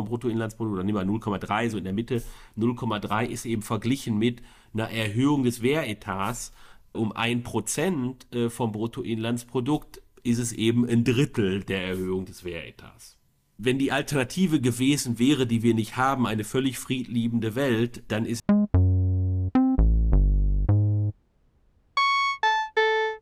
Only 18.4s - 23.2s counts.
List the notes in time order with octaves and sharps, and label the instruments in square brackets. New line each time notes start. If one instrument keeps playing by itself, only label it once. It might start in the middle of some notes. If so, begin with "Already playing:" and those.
[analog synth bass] G#3
F#2
C4
A1
G1
G#2
[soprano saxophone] C#6
A5
A4